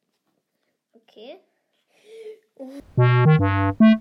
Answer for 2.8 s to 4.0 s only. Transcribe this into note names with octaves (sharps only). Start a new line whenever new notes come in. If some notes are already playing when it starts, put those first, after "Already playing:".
B2
D#3
G2
A3